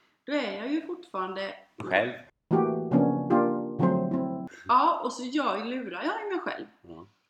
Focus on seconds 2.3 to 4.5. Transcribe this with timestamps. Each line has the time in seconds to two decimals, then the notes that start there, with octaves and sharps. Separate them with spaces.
2.51 E3 A3 A#3 F#4 G4
2.91 C#3 F3 A#3 B3 C#4 D4
3.30 A#3 D4 F4 G4
3.79 D3 F3 F#3 A3 C4 C5
4.11 C4 E4